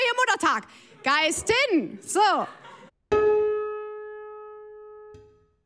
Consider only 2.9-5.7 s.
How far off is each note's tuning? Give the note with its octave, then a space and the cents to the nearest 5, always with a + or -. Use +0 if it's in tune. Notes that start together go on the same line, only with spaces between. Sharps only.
G#4 +35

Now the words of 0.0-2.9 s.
hier Muttertag? Geistin. So.